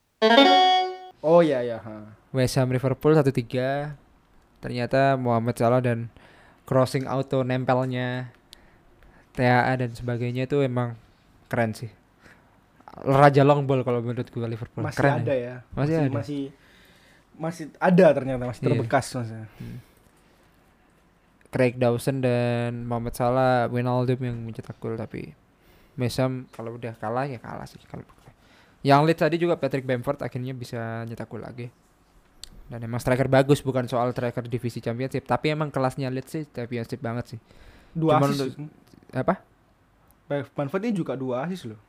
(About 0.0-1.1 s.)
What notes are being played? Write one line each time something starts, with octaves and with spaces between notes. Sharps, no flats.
A3
A#3
C#4
F#4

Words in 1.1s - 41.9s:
Oh iya ya. ha. West Ham Liverpool 1-3. Ternyata Mohamed Salah dan crossing auto nempelnya TAA dan sebagainya itu emang keren sih. Raja long ball kalau menurut gua Liverpool. Masih keren ada ya. ya. Masih ada. Masih masih ada ternyata masih Iya. terbekas masih. Craig Dawson dan Mohamed Salah, Wijnaldum yang mencetak gol tapi West Ham kalau udah kalah ya kalah sih kalau yang lead tadi juga Patrick Bamford akhirnya bisa nyetak gol lagi. Dan emang striker bagus bukan soal striker divisi championship. Tapi emang kelasnya lead sih championship banget sih. Dua Cuman asis. apa? Bamford ini juga dua asis loh.